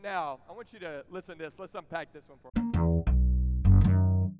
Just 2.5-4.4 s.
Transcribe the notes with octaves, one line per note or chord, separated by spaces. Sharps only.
A#3
E2
B1
F#1
F#2 D#3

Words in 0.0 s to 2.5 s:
Now, I want you to listen to this. Let's unpack this one for